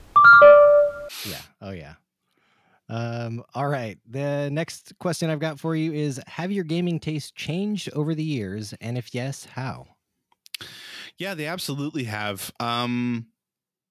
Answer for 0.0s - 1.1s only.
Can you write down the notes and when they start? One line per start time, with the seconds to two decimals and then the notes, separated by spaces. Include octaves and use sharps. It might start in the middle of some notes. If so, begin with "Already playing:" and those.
0.16 D6
0.24 F6
0.33 D6
0.42 D5